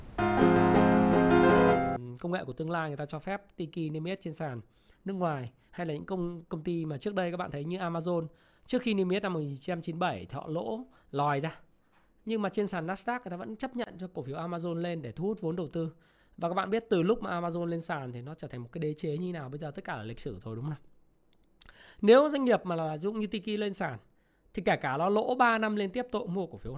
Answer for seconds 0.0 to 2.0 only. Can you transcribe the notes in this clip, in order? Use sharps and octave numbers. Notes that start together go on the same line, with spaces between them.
G#2 F4
F3 G#3 C4
G#2
F3 G#3 C4
G#2
F3 G#3 C4
G#2 F4
C5
F3 G#3 C4
B4
C3 F5